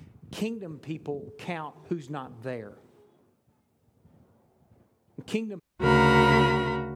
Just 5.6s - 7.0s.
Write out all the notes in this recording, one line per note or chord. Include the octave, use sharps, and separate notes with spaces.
D2 C#3 F#4 A#4 A#5 B5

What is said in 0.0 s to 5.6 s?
kingdom people count who's not there. Kingdom